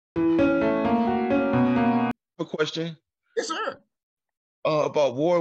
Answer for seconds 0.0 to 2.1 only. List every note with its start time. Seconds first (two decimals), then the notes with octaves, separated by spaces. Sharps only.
0.16 E3
0.39 C#4
0.61 A3
0.85 A#3
1.07 F#4
1.30 C#4
1.53 B2
1.76 A#3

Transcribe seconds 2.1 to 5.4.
a question. Yes, sir. Uh, about war.